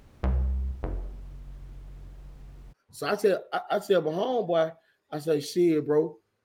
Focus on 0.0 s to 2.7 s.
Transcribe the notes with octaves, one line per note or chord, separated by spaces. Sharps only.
C2
F#1